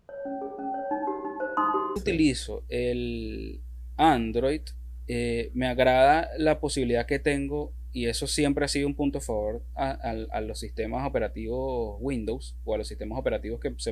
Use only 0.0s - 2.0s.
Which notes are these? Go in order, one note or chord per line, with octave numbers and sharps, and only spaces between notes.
C#5
C#4
G#4
C#4
C#5
D#4
G4
D#4
C5
D#4 C6 D#6
G4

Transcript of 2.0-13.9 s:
utilizo el Android, eh, me agrada la posibilidad que tengo, y eso siempre ha sido un punto a favor a, a- a los sistemas operativos Windows o a los sistemas operativos que se